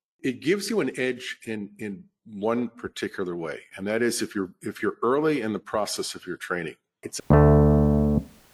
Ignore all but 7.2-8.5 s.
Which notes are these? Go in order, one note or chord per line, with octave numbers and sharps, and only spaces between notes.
D2 A3